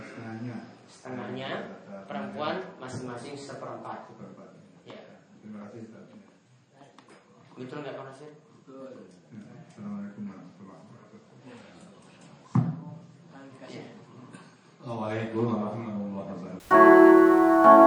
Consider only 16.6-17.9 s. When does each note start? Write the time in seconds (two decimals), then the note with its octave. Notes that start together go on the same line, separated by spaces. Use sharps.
16.71 F#3 A3 E4 F#4
17.64 A3 C#4 E4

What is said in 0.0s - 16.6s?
setengahnya. Setengahnya perempuan masing-masing seperempat. Seperempat. Terima kasih Ustaz. Betul nggak Pak Nasir? Ya, Assalamualaikum warahmatullahi wabarakatuh. Assalamualaikum warahmatullahi